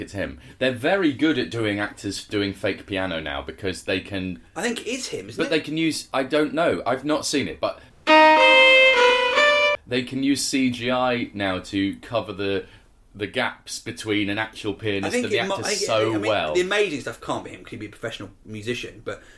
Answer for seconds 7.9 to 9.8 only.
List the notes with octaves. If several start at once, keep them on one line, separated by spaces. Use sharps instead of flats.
D#4
C5
B4
D5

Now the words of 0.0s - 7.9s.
it's him? They're very good at doing actors doing fake piano now because they can. I think it is him, isn't But it? they can use. I don't know. I've not seen it, but